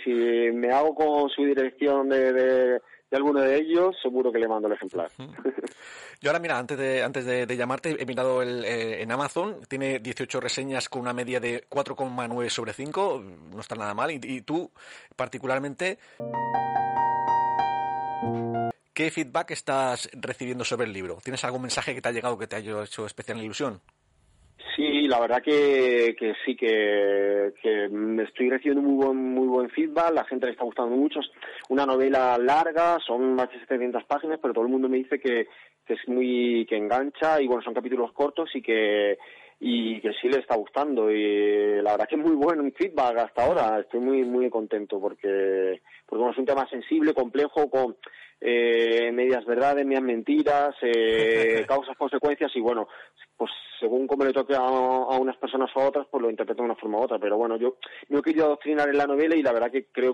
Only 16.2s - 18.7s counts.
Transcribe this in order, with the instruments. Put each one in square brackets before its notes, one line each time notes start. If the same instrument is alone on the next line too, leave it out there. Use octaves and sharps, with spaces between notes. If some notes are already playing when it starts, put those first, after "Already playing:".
Already playing: [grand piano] C3 A#3 D5
A#5
G5
G5
A#5
A#5
G5
A#2 A#3
F5